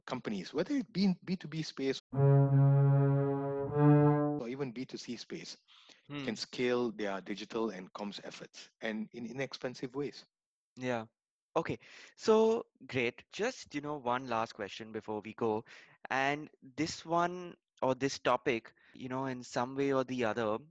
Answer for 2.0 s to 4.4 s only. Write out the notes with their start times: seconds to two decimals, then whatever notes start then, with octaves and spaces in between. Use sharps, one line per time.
2.14 C#3
2.53 C#3
3.71 D3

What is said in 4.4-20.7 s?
or even B2C space, can Hmm. scale their digital and comms efforts and in inexpensive ways. Yeah. Okay. So great. Just, you know, one last question before we go. And this one or this topic, you know, in some way or the other